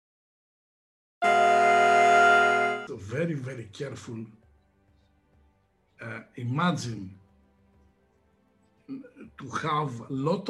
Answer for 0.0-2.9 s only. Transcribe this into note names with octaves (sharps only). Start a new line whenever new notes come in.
B2 G#3 F5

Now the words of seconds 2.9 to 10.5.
very very careful. Uh, imagine to have a lot